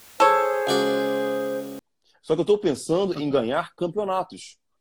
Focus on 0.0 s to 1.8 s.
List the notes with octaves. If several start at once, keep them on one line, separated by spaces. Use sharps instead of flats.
G#4 A4 C5 C#5 D6
C#2 F#4 D5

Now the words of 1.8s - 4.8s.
Só que eu estou pensando em ganhar campeonatos.